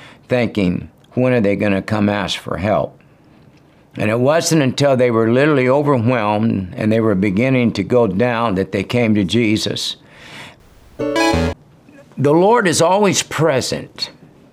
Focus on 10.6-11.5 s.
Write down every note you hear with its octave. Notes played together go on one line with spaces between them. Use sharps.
D4 A4 C#5
E4 G#5
E2